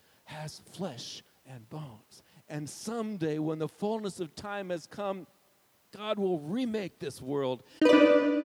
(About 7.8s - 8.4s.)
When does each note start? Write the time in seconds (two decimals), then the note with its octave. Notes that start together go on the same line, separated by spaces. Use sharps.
7.81 D#4
7.85 B4
7.89 D5
7.93 D4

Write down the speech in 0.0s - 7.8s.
has flesh and bones. And someday, when the fullness of time has come, God will remake this world